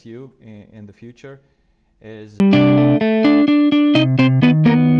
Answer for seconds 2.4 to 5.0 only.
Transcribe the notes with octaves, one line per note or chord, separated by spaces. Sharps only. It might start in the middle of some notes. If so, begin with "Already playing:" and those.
Already playing: G3
C3 D4 D5
A3
A3
D4
D4
D4
C3 D#4 D#5
C3 C4 C5
D#3 B3 B4
A#3 B3 A#4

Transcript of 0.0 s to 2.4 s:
you in, in the future, is